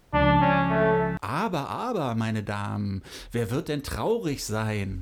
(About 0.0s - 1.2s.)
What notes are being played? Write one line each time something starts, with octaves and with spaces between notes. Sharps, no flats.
C#2 C#3 F3 D4
C#4
A3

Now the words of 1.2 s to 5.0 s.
Aber, aber, meine Damen, wer wird denn traurig sein?